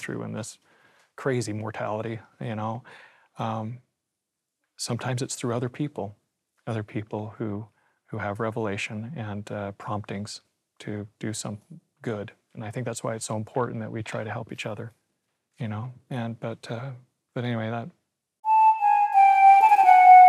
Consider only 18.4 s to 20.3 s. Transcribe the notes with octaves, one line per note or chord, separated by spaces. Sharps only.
A5
G#5
G5
A5
G#5
G5
F#5